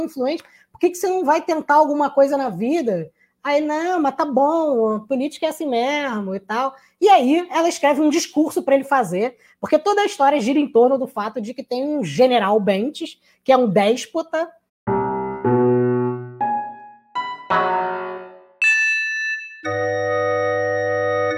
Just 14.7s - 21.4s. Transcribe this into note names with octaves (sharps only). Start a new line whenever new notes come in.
C2
B2
G#5
B5
A#1 F#3 D#5 B5
A6 E7
G#2 B4 D5 F#5 D#6 A#6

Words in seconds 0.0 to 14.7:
influente, por que, que você não vai tentar alguma coisa na vida? Aí, não, mas tá bom, política é assim mesmo e tal. E aí ela escreve um discurso para ele fazer, porque toda a história gira em torno do fato de que tem um general Bentes, que é um déspota,